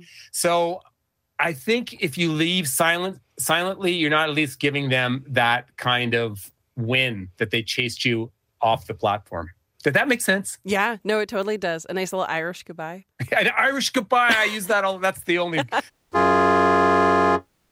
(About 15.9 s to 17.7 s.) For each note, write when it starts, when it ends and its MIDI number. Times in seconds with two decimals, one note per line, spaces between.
16.14 17.35 42
16.14 17.35 65
16.14 17.35 68